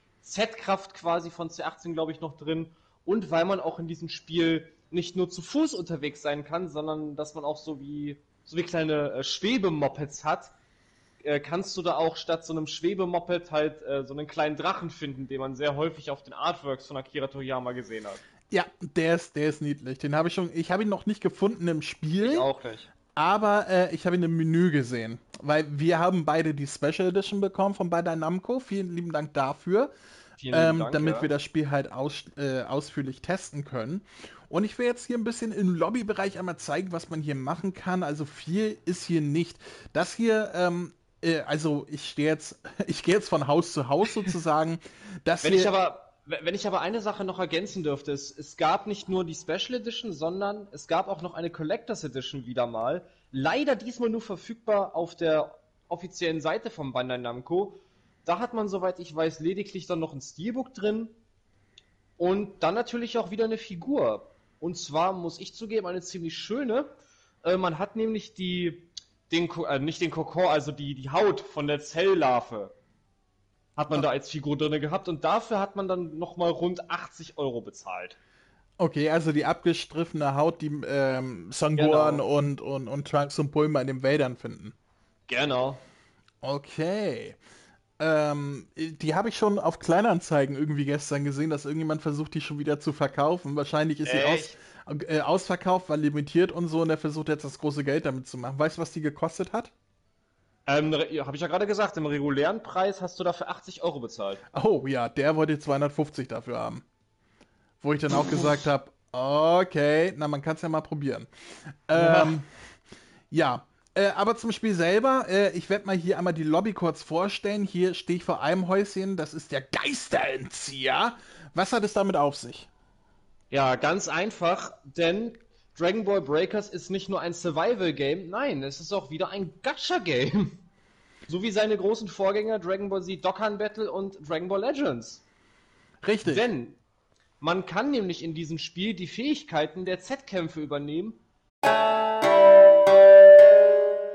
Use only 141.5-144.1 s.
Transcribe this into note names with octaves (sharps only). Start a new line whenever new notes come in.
A3 C#5 G#5
G3 E4
G3
G#3